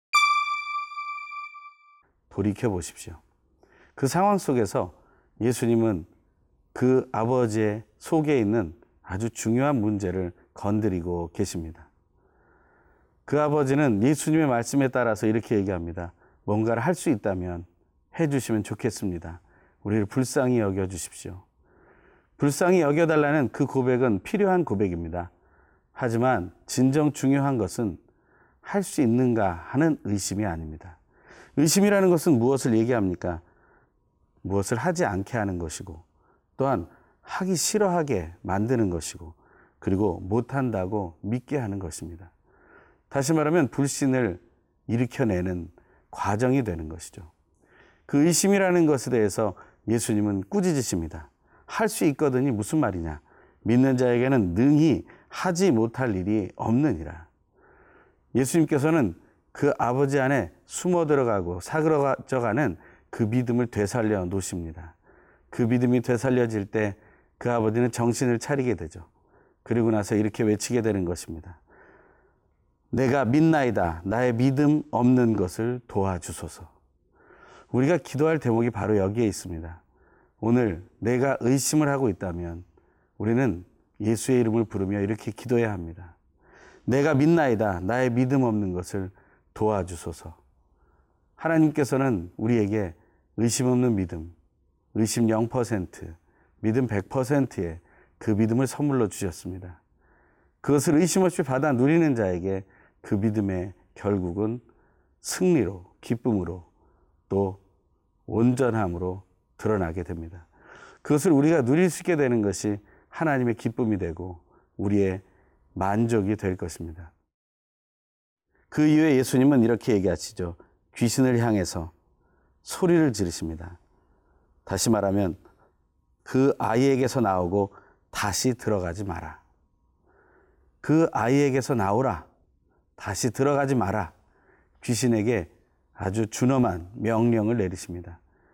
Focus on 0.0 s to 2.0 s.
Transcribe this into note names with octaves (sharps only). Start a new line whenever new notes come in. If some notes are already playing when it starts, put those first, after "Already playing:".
D6 D7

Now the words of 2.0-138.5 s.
돌이켜 보십시오. 그 상황 속에서 예수님은 그 아버지의 속에 있는 아주 중요한 문제를 건드리고 계십니다. 그 아버지는 예수님의 말씀에 따라서 이렇게 얘기합니다. 뭔가를 할 수 있다면 해 주시면 좋겠습니다. 우리를 불쌍히 여겨 주십시오. 불쌍히 여겨달라는 그 고백은 필요한 고백입니다. 하지만 진정 중요한 것은 할 수 있는가 하는 의심이 아닙니다. 의심이라는 것은 무엇을 얘기합니까? 무엇을 하지 않게 하는 것이고 또한 하기 싫어하게 만드는 것이고 그리고 못한다고 믿게 하는 것입니다. 다시 말하면 불신을 일으켜내는 과정이 되는 것이죠. 그 의심이라는 것에 대해서 예수님은 꾸짖으십니다. 할 수 있거든이 무슨 말이냐? 믿는 자에게는 능히 하지 못할 일이 없느니라. 예수님께서는 그 아버지 안에 숨어 들어가고 사그러져가는 그 믿음을 되살려 놓으십니다. 그 믿음이 되살려질 때 그 아버지는 정신을 차리게 되죠. 그리고 나서 이렇게 외치게 되는 것입니다. 내가 믿나이다. 나의 믿음 없는 것을 도와주소서. 우리가 기도할 대목이 바로 여기에 있습니다. 오늘 내가 의심을 하고 있다면 우리는 예수의 이름을 부르며 이렇게 기도해야 합니다. 내가 믿나이다. 나의 믿음 없는 것을 도와주소서. 하나님께서는 우리에게 의심 없는 믿음, 의심 0%, 믿음 100%의 그 믿음을 선물로 주셨습니다. 그것을 의심 없이 받아 누리는 자에게 그 믿음의 결국은 승리로, 기쁨으로 또 온전함으로 드러나게 됩니다. 그것을 우리가 누릴 수 있게 되는 것이 하나님의 기쁨이 되고 우리의 만족이 될 것입니다. 그 이후에 예수님은 이렇게 얘기하시죠. 귀신을 향해서 소리를 지르십니다. 다시 말하면 그 아이에게서 나오고 다시 들어가지 마라. 그 아이에게서 나오라. 다시 들어가지 마라. 귀신에게 아주 준엄한 명령을 내리십니다.